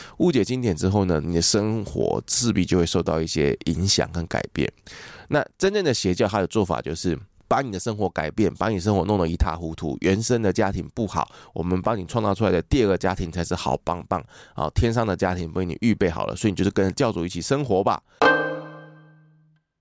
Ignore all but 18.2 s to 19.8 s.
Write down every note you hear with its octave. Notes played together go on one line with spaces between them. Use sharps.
D#3 D4 C5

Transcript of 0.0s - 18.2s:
误解经典之后呢，你的生活势必就会受到一些影响跟改变。那真正的邪教，他的做法就是。把你的生活改变，把你生活弄得一塌糊涂。原生的家庭不好，我们帮你创造出来的第二个家庭才是好棒棒啊！天上的家庭为你预备好了，所以你就是跟教主一起生活吧